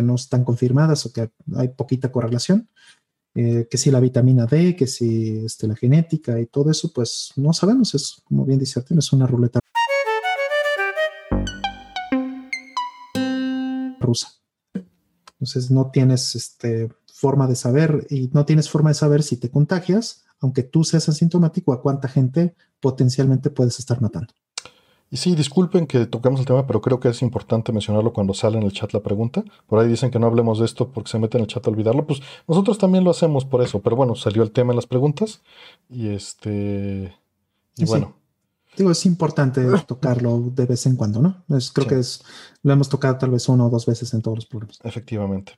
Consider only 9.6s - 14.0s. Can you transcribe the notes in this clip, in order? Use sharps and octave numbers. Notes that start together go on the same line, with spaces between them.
A#5
C#5
A4
F#5
C#5
D5
D5
G4
D#5
G1
F#6
G5
F#5
C4
C7
B5
C4